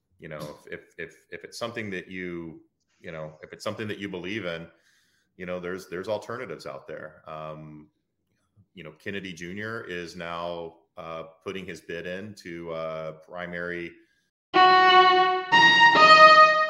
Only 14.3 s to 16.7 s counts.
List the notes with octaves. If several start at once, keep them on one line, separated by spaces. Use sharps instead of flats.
F#4
A#5
D#5